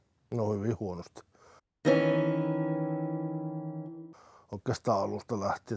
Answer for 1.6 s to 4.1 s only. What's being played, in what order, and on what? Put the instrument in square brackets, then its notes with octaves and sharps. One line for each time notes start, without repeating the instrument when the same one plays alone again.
[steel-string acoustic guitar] D#3 E3 C#4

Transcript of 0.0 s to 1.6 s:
No hyvin huonosti.